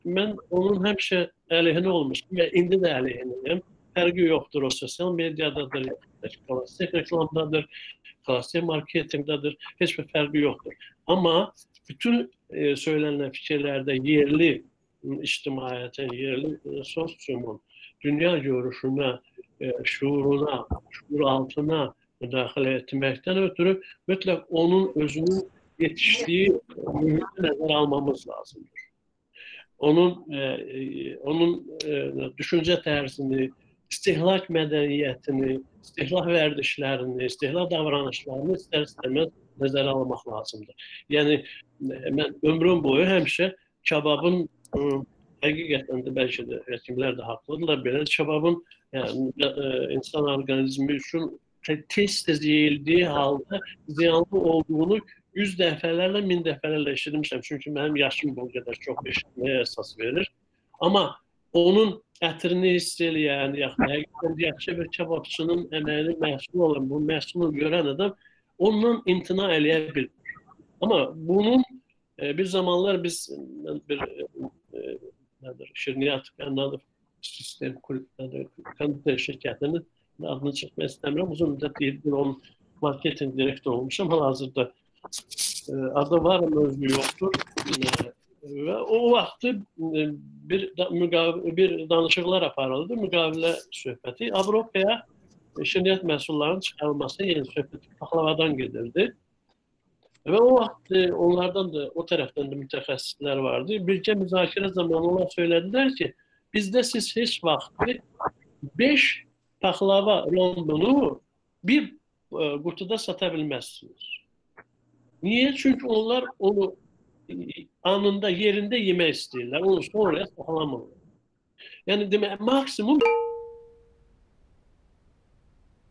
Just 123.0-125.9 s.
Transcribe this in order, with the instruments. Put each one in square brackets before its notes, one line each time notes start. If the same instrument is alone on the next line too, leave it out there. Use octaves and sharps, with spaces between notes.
[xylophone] A#4 A5